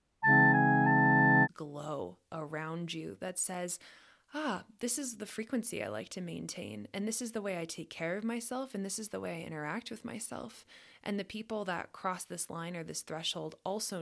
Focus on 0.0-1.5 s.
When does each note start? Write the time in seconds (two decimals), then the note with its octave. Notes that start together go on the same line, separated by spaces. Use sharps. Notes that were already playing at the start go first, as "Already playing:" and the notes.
0.23 C#3 E3 G#3 C4 D#4 A5
0.54 G#5
0.84 A5